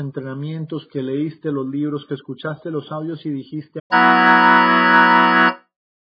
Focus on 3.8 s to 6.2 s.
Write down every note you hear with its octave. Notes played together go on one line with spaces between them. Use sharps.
F#3 B3 E4 A#5 F#6 G#6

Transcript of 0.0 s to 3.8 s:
entrenamientos, que leíste los libros, que escuchaste los audios y dijiste